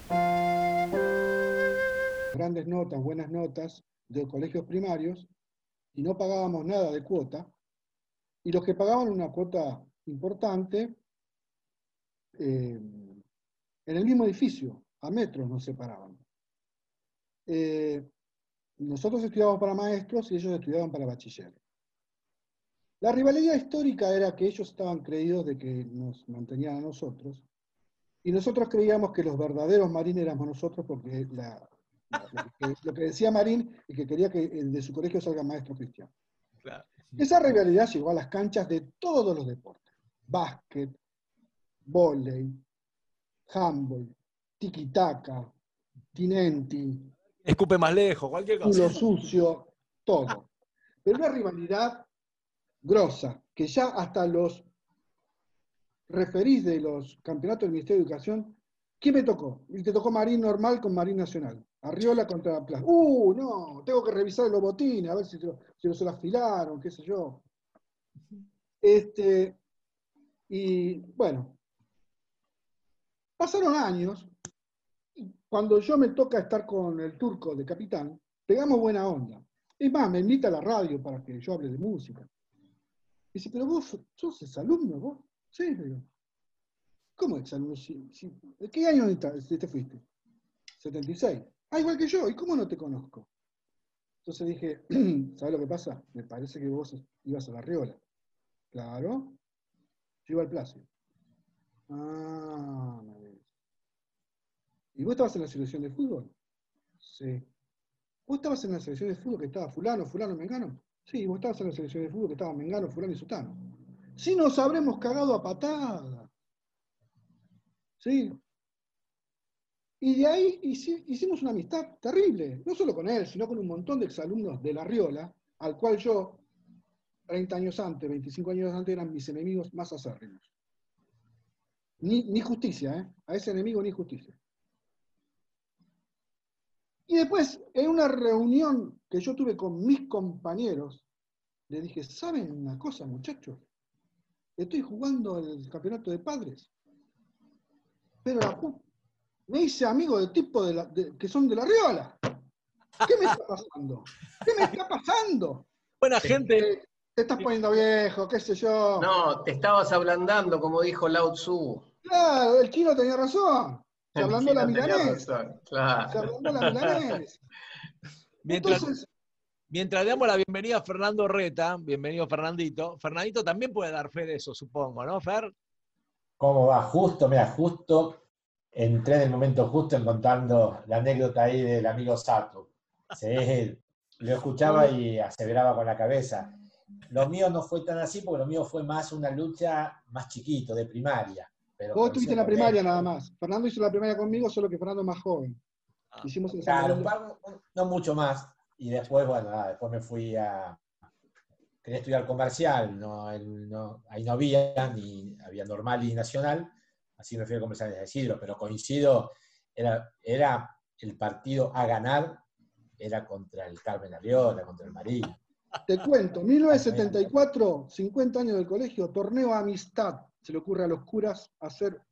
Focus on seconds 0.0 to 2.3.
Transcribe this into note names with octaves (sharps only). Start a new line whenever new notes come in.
F3 F4 F5
G3 G4 C5 D5